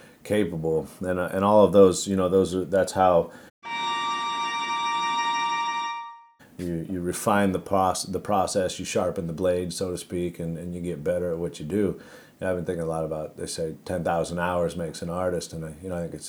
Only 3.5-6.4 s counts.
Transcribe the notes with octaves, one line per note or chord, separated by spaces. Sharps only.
A#5 D6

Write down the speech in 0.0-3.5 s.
capable? And uh, and all of those, you know, those are that's how